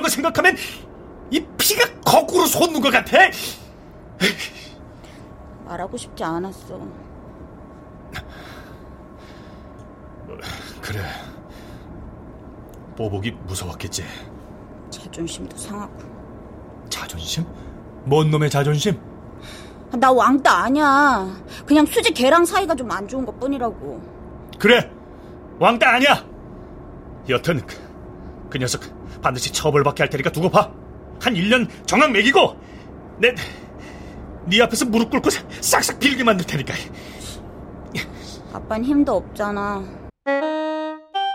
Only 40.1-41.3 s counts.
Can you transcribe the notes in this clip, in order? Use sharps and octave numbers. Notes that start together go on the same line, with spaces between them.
C#4
D#4
G5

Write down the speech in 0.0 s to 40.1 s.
거 생각하면 이 피가 거꾸로 솟는 것 같아. 말하고 싶지 않았어. 그래. 뽀복이 무서웠겠지. 자존심도 상하고. 자존심? 뭔 놈의 자존심? 나 왕따 아니야. 그냥 수지 걔랑 사이가 좀안 좋은 것 뿐이라고. 그래. 왕따 아니야. 여튼 그, 그 녀석 반드시 처벌받게 할 테니까 두고 봐. 한 1년 정학 매기고 내, 네 앞에서 무릎 꿇고 싹싹 빌게 만들 테니까. 아빤 힘도 없잖아.